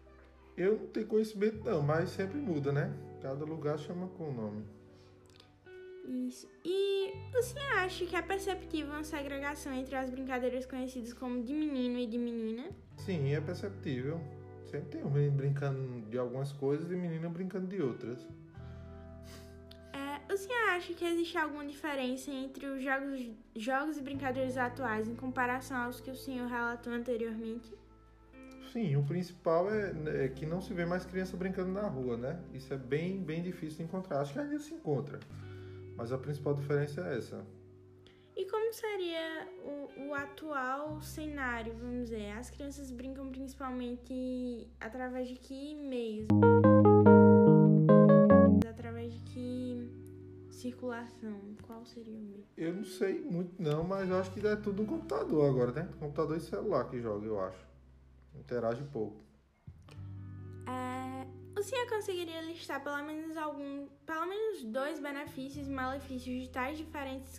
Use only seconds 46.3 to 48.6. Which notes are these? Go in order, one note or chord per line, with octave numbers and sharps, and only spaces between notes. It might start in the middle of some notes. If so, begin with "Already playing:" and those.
Already playing: G#2
A#4
G#2 C5
G#4
G#3 A#4
D#3
G#3 C5
C#5
F#2 C#5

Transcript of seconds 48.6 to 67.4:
Através de que circulação? Qual seria o meio? Eu não sei muito não, mas eu acho que é tudo no computador agora, né? Computador e celular que joga, eu acho. Interage pouco. Senhor conseguiria listar pelo menos algum, pelo menos dois benefícios e malefícios de tais diferentes